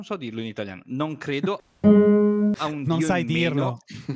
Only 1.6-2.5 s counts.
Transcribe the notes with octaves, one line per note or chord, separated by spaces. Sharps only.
G#3